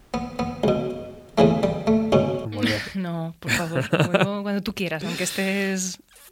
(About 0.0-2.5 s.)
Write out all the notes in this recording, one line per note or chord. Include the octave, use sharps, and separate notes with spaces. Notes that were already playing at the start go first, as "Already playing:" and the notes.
B3
B3
C#2 B2
E2 C#3 E3 A3
G3
A3
C#2 B2 C#4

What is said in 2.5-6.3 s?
En volver. No, por favor, vuelvo cuando tú quieras, aunque estés